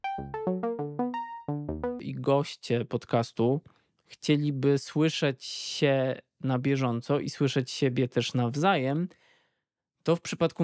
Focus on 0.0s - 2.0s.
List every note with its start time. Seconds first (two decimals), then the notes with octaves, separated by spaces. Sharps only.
0.04 G5
0.18 C#2
0.34 A4
0.47 F#3
0.63 A#3
0.79 D3
0.99 B3
1.14 A#5
1.48 D3
1.68 D#2
1.84 B3